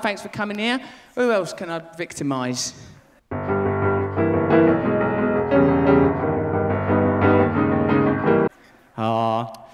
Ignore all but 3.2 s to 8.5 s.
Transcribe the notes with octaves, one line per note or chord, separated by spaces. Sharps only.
G1
G2 G3
G1
G2 G3
G1
G2 E3 A#3 E4
G1
G2 E3 A#3 E4
B1
B2 G#3
B1
B2 G#3
E1
E2 C#3 G3 C#4
E1
E2 C#3 G3 C#4
G1
G2 D#3
G1
G2 D#3
G1
G2 G3 B3 D#4
G1
G2 G3 B3 D#4
D#2
C#3 G#3 D#4
D#2
C#3 G#3 D#4
G#1
E3 G3 A#3